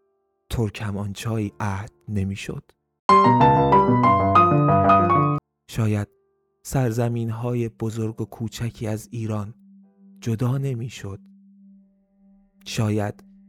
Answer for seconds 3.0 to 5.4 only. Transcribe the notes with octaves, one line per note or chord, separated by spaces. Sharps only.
G3 C6
B2 A#5
C#2 A5
C#2
G3 B5
B2
G2 C6
G2
F3 D#6
D3
G2
G2
D#6
F3
C#6
D3